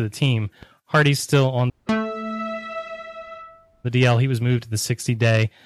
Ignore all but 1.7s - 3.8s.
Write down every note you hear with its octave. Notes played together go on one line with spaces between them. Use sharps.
A3 E5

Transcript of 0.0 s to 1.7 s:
the team. Hardy's still on